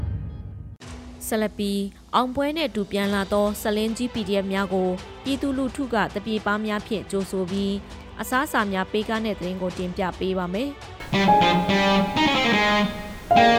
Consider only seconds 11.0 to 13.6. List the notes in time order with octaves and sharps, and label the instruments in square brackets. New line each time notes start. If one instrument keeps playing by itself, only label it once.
[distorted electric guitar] G3
[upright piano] G#5
[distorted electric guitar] F3
G3
D#4
C#4
C4
A#3
G#3
[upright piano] F5
[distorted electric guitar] A#3 [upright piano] G5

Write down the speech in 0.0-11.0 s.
ဆလပီ အောင်ပွဲနဲ့အတူပြန်လာသောဆလင်းကြီး PDF များကို ပြည်သူလူထုကတပြေပါများဖြင့်ကြိုဆိုပြီးအစားအစာများပေးကားတဲ့သတင်းကိုတင်ပြပေးပါမယ်။